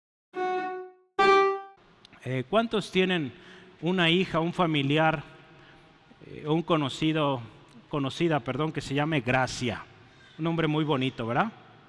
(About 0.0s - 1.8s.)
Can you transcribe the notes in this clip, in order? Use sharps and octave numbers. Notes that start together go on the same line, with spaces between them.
F#4
G4